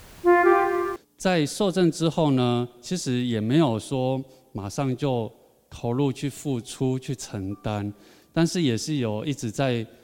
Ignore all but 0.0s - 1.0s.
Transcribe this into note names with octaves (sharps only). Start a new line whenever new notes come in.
F4
G4